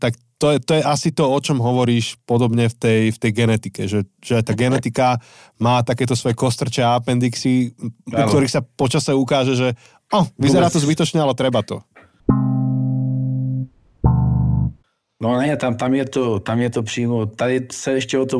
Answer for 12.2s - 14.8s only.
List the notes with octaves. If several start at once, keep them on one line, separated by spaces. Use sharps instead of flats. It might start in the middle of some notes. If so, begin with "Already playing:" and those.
C3 G#3 C4
D2 B2 F3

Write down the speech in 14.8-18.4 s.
No ne, tam, tam, je to, tam je to přímo, tady se ještě o to